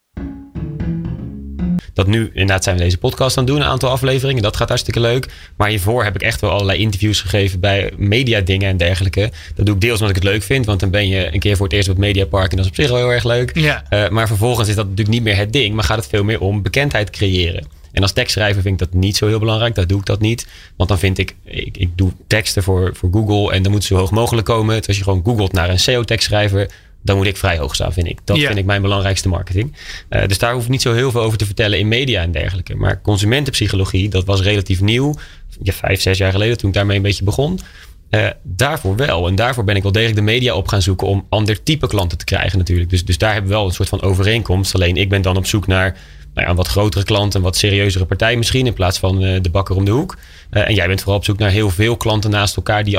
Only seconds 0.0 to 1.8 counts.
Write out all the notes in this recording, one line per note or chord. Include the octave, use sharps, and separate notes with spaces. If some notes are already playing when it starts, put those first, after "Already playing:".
C#4
D3 E3
E3
C3
C#2
F3